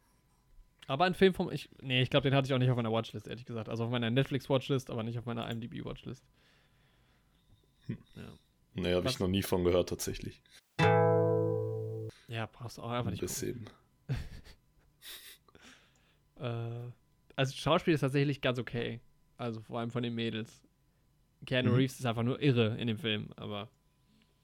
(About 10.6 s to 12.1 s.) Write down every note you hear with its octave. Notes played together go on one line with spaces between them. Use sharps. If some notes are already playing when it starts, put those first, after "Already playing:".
A2 E3 A5